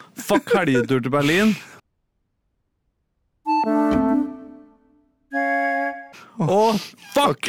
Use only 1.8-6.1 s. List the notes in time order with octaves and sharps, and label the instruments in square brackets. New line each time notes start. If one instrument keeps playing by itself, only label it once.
[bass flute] D#4 [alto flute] A5
[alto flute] A3 [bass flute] D4
[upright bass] A#3 C4
[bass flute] D4
[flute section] C#4 F5 G#6